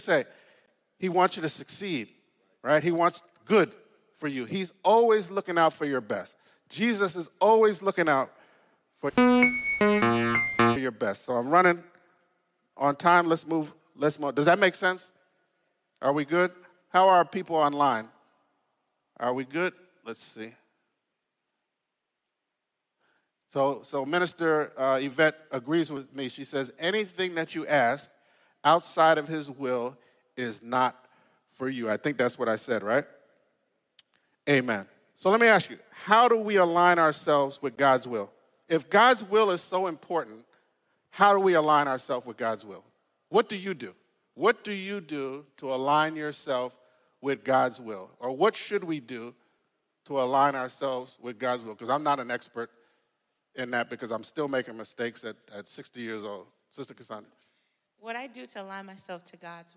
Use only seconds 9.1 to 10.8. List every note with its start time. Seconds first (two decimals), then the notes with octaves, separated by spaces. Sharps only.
9.18 B3
9.43 C#7
9.81 G#3
10.02 A#2
10.35 C7
10.59 A#2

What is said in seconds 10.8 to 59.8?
your best. So I'm running on time. Let's move. Let's move. Does that make sense? Are we good? How are people online? Are we good? Let's see. So, so Minister uh, Yvette agrees with me. She says, anything that you ask outside of his will is not for you. I think that's what I said, right? Amen. So let me ask you, how do we align ourselves with God's will? If God's will is so important, how do we align ourselves with God's will? What do you do? What do you do to align yourself with God's will? Or what should we do to align ourselves with God's will? Because I'm not an expert in that because I'm still making mistakes at, at 60 years old. Sister Cassandra. What I do to align myself to God's